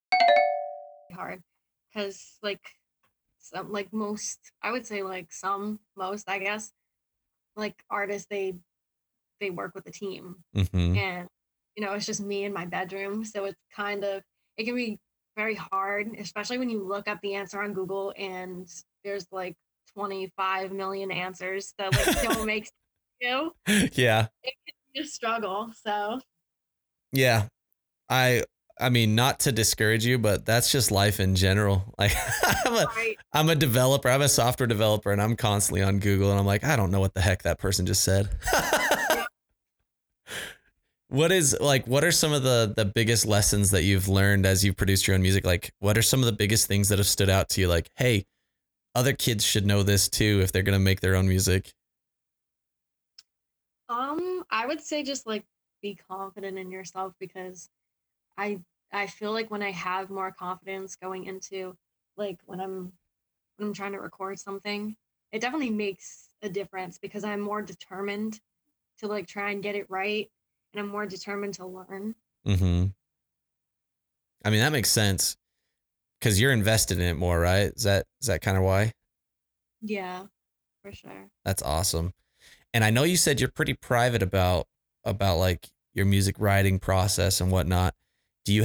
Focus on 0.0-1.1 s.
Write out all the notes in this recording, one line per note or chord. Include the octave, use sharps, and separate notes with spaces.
F#5
F5
D5
F#5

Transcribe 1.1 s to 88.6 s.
hard. Because like some like most I would say like some most I guess like artists they they work with a team mm-hmm. and you know it's just me in my bedroom so it's kind of it can be very hard especially when you look up the answer on Google and there's like 25 million answers that like don't make sense to you yeah It's a struggle so Yeah. I I mean not to discourage you, but that's just life in general. Like I'm a right I'm a developer, I'm a software developer and I'm constantly on Google and I'm like, I don't know what the heck that person just said. what is like what are some of the the biggest lessons that you've learned as you've produced your own music? Like what are some of the biggest things that have stood out to you like, hey, other kids should know this too if they're going to make their own music? Um, I would say just like be confident in yourself because I I feel like when I have more confidence going into like when I'm when I'm trying to record something, it definitely makes a difference because I'm more determined to like try and get it right and I'm more determined to learn. Mm-hmm. I mean, that makes sense because you're invested in it more, right? Is that is that kind of why? Yeah, for sure. That's awesome. And I know you said you're pretty private about about like your music writing process and whatnot. Do you